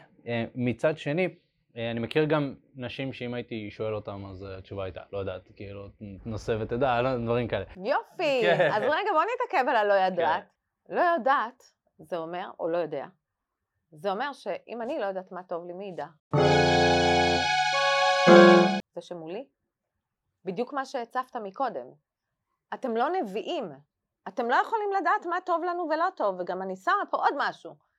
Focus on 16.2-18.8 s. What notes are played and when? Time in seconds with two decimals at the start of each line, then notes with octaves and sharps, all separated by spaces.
16.33 F2 D3 G#4 F#5 G#5
17.74 C#5
18.27 F3 G3 A3 C5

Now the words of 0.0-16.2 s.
אה, מצד שני, אה, אני מכיר גם נשים שאם הייתי שואל אותם, אז התשובה הייתה, לא יודעת, כאילו, נושא ותדע, לא, דברים כאלה. יופי, כן. אז רגע, בוא נתעכב על הלא ידעת. כן. לא יודעת, זה אומר, או לא יודע, זה אומר שאם אני לא יודעת מה טוב לי, מי ידע?